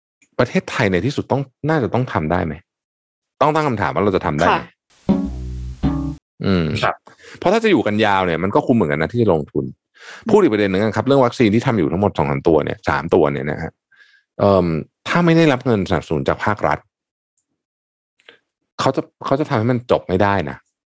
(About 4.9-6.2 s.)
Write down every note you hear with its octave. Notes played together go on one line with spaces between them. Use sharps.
F#3 G#3 A#3 C#4
B1
C2 D3 D#3 C#4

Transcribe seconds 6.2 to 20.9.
อืมครับเพราะถ้าจะอยู่กันยาวเนี่ยมันก็คุ้มเหมือนกันนะที่จะลงทุนพูดอีกประเด็นหนึ่งนะครับ เรื่องวัคซีนที่ทำอยู่ทั้งหมดสองสามตัวเนี่ยสามตัวเนี่ยนะฮะเอ่อถ้าไม่ได้รับเงินสนับสนุนจากภาครัฐเขาจะเขาจะทำให้มันจบไม่ได้นะ